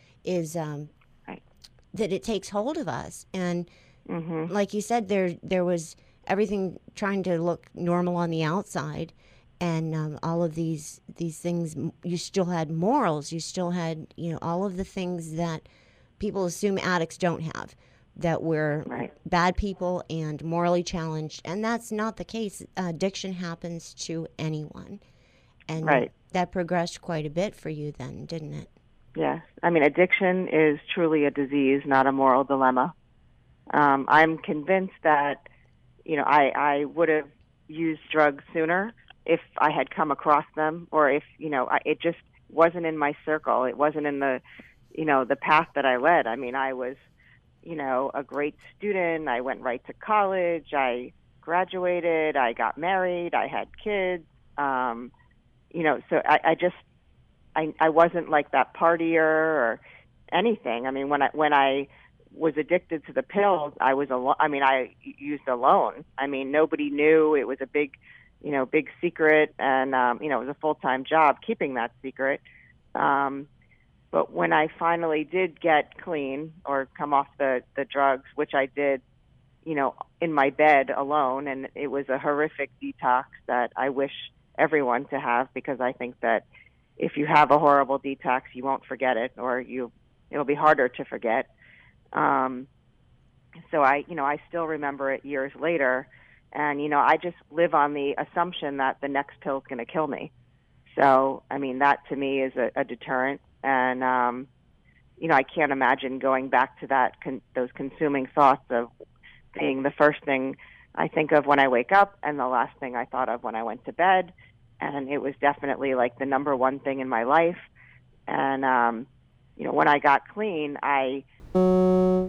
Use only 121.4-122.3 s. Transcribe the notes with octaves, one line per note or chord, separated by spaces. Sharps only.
F#3